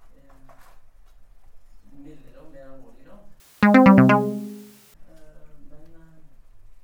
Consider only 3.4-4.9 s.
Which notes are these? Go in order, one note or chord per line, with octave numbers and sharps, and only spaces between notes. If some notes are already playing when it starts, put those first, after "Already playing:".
G#3
C4
G3
C3
G#3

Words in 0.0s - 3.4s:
Eh, Mildere og mer alvorlig grad.